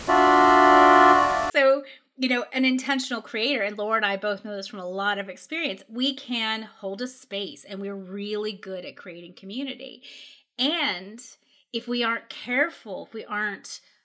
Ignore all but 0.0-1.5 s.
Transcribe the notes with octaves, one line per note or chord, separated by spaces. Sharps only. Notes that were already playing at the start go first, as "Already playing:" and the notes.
D4 F4 F#4 D5 E5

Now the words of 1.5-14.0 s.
So, you know, an intentional creator, and Laura and I both know this from a lot of experience, we can hold a space and we're really good at creating community. And if we aren't careful, if we aren't